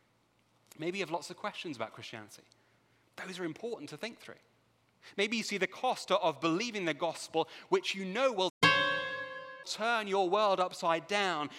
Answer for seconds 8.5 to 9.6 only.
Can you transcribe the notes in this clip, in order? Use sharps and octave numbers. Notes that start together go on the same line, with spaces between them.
C5 C#5